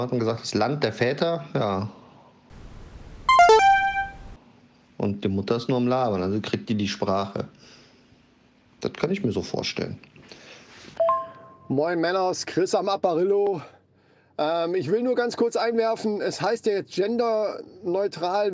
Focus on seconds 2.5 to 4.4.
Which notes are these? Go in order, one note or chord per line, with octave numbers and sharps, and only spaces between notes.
C6
F5
A4
G5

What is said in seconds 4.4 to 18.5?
Und die Mutter ist nur am Labern, also kriegt die die Sprache. Das kann ich mir so vorstellen. Moin Männers, Chris am Apparillo. Ähm, ich will nur ganz kurz einwerfen, es heißt ja jetzt genderneutral,